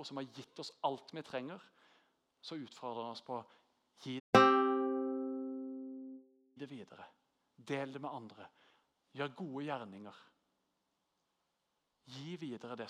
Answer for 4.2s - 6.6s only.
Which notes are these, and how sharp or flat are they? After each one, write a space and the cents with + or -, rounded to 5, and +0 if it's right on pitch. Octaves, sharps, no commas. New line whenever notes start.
C4 +15 G4 +0